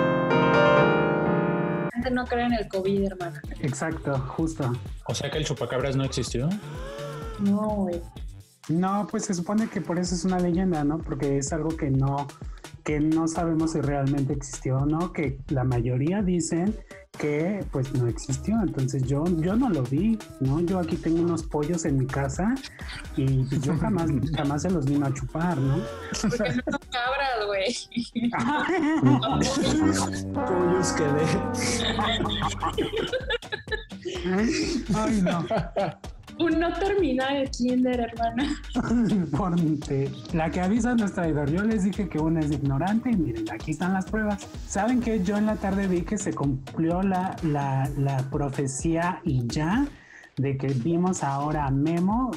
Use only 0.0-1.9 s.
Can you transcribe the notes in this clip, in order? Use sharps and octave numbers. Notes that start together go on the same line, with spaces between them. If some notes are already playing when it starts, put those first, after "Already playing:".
Already playing: D2 C3 F3 C4 D#4 C5
D2 C3 F3 C4 D#4 A#4
C5
A#4 D5
C5
D#2 D3 F3 G#3 A#4
D3 F3 G#3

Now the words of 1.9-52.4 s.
gente no cree en el COVID, hermano? Exacto, justo. O sea que el chupacabras no existió. No, güey. No, pues se supone que por eso es una leyenda, ¿no? Porque es algo que no, que no sabemos si realmente existió o no, que la mayoría dicen que pues no existió. Entonces yo, yo no lo vi, ¿no? Yo aquí tengo unos pollos en mi casa y yo jamás, jamás se los vino a chupar, ¿no? Porque no son cabras, güey. pollos que de. Ay, no. Un no termina de kinder, hermana. Ponte. La que avisa no es traidor. Yo les dije que una es ignorante y miren, aquí están las pruebas. ¿Saben que Yo en la tarde vi que se cumplió la, la, la profecía y ya de que vimos ahora a Memo